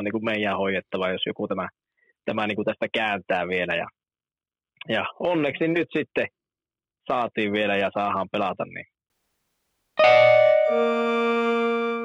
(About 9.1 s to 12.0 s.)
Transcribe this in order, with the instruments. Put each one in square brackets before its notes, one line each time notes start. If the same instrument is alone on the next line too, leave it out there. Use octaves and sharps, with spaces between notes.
[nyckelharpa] D5 [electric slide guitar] D#5 F#5
[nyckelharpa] A#3 D6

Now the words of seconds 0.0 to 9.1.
niin kuin meidän hoidettava, jos joku tämä, tämä niin kuin tästä kääntää vielä. Ja, ja onneksi nyt sitten saatiin vielä ja saadaan pelata, niin,